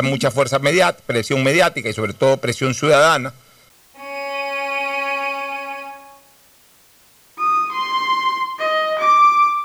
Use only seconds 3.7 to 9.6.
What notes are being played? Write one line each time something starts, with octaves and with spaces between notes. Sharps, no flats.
C#4 D#7
D#6
C6
D#5
D6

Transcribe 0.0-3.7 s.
mucha fuerza presión mediática y sobre todo presión ciudadana,